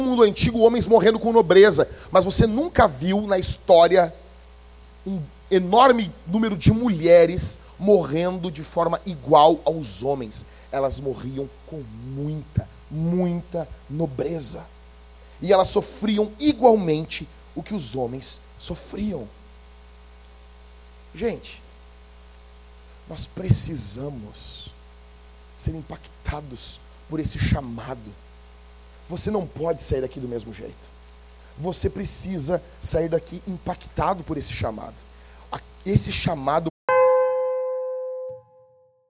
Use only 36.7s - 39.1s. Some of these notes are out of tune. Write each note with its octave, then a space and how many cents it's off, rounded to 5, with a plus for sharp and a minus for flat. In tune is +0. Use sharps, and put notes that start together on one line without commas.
C5 -30 G#5 +30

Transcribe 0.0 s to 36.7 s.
mundo antigo homens morrendo com nobreza, mas você nunca viu na história um enorme número de mulheres morrendo de forma igual aos homens. Elas morriam com muita, muita nobreza. E elas sofriam igualmente o que os homens sofriam. Gente, nós precisamos ser impactados por esse chamado. Você não pode sair daqui do mesmo jeito. Você precisa sair daqui impactado por esse chamado. Esse chamado